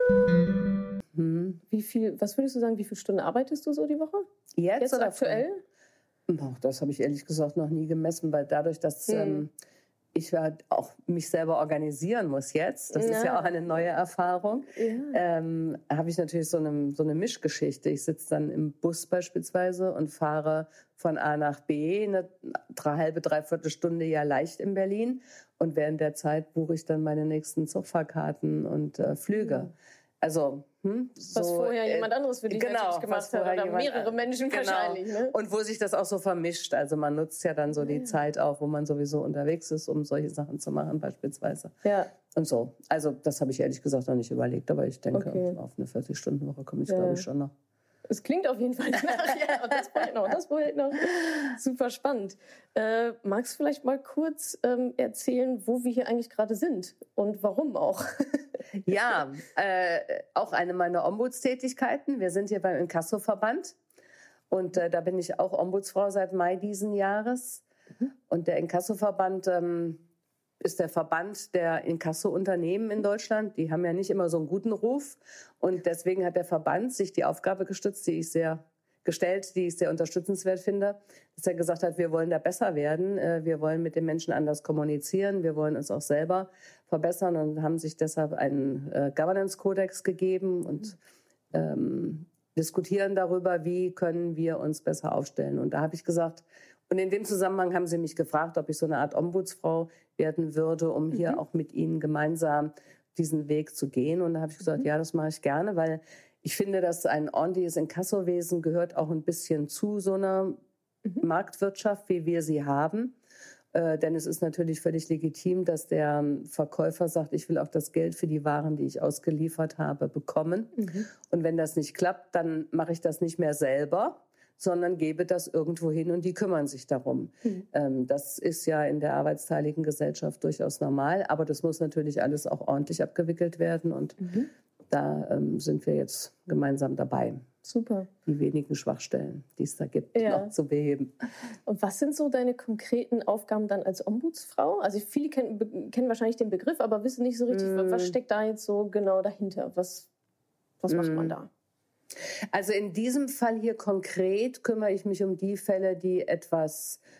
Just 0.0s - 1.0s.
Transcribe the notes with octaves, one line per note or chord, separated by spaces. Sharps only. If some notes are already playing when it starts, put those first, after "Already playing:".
Already playing: B4
G3
F3
G3
G3